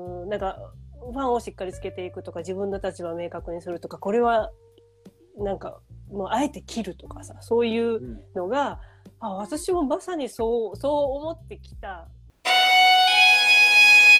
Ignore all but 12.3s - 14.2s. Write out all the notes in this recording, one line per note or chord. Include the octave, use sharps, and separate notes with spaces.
F#5
G#5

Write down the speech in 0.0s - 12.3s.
ん、なんか、ファンをしっかりつけていくとか、自分の立場を明確にするとか、これは、なんか、もうあえて切るとかさ、そういうのが、うん、あ、私もまさにそう、そう思ってきた